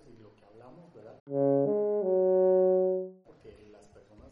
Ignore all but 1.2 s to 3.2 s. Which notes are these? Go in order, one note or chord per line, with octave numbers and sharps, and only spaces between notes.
C#3
G#3
F#3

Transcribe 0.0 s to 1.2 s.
y lo que hablamos, ¿verdad?